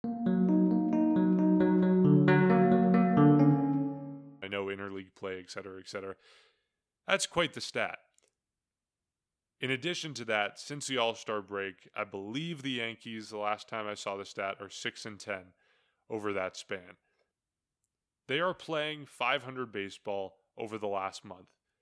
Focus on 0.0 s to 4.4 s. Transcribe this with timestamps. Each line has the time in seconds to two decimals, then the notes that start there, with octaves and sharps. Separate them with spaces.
0.04 A#3
0.26 F#3
0.49 D#4
0.71 A#3
0.93 D#4
1.16 F#3
1.39 D#4
1.60 F#3
1.83 F#3
2.05 D3
2.28 F#3
2.50 A#3
2.71 F#3
2.94 A#3
3.17 D3
3.39 C#4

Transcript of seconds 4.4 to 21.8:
I know interleague play, et cetera, et cetera, that's quite the stat. In addition to that, since the All Star break, I believe the Yankees, the last time I saw the stat, are 6 and 10 over that span. They are playing 500 baseball over the last month.